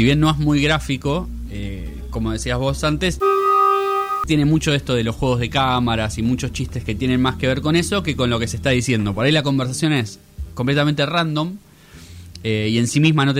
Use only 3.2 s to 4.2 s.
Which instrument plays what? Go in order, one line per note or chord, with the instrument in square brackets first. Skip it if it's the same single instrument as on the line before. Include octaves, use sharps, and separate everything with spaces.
[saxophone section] G4 [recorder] D#6